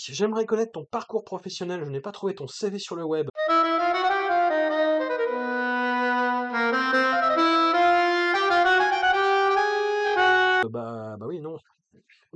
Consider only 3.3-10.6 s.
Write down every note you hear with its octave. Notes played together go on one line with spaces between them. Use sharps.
D#5
E4 E5
E4 E5
F4 F5
F#4 F#5
F#5
G4 G5
F4 F5
D#4 D#5
D#4 D#5
C5
B4
A#4
B3 B4
A#3 A#4
C4 C5
C4 C5
F5
E5
D#5
E4 E5
F4 F5
G4 G5
F4 F5
F#4 F#5
G#5
G5
F#5
G4 G5
G5
G#4 G#5
G5
F#4 F#5